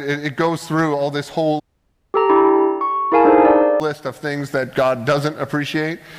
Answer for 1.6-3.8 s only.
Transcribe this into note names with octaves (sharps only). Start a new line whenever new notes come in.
G4 A4 A#5
D4 E4 G4 B5
C#6
E4 G#4 A#4 F5 G#5 A5
D4 D#4 G#4 A4 C5
D5